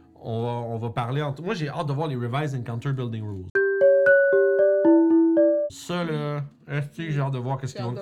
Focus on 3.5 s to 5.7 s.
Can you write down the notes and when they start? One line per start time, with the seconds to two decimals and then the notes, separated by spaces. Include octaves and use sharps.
3.55 G4 G6
3.81 C#5
4.06 C#5 F#6
4.33 G4
4.59 D5
4.85 E4
5.10 E4
5.37 D5